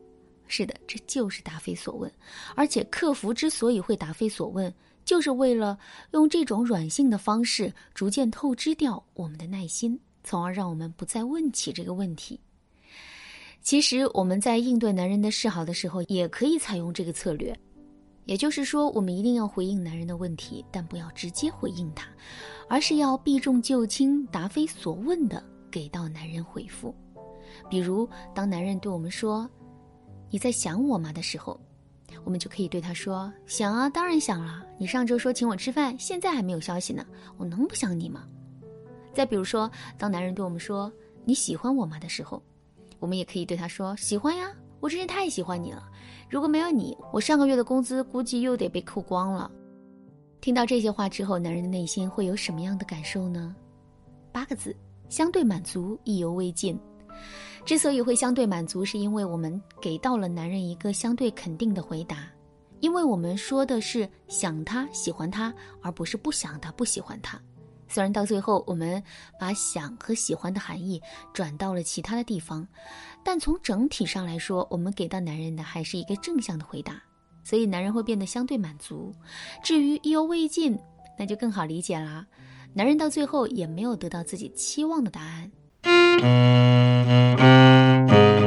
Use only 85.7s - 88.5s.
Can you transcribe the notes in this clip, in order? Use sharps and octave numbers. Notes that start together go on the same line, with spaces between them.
F4
B2
B2
C3
G#2